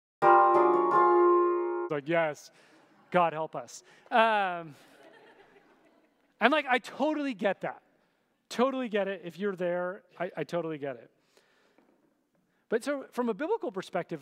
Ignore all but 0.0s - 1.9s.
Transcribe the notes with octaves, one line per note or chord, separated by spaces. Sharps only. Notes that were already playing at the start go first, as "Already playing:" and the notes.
G3 F4 A#4 E6
F#3 D4 D#4 G#4
C#5
F4 G#4 F5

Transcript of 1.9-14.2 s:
like, yes, God help us. Um, and like I totally get that. Totally get it. If you're there, I, I totally get it. But so from a biblical perspective,